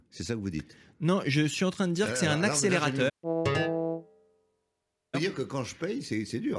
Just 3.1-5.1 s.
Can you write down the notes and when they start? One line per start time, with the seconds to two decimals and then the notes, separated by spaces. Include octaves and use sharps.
3.25 E3
3.46 C#3
3.55 D#3 E3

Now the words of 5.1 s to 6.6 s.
veux dire que quand je paye, c'est c'est dur.